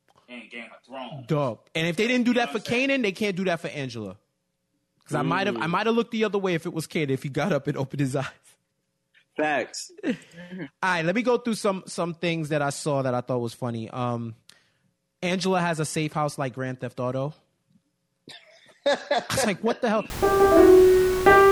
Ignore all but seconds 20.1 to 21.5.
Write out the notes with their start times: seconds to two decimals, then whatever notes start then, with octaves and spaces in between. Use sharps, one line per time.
20.22 G4
20.40 G4
20.51 E4
20.57 F#4
21.26 G4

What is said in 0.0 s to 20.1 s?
in Game of Thrones. Dope. And if they didn't do that know for Kanan, they can't do that for Angela. Because I might have I might have looked the other way if it was Kanan if he got up and opened his eyes. Facts. All right, let me go through some some things that I saw that I thought was funny. Um, Angela has a safe house like Grand Theft Auto. I was like, what the hell?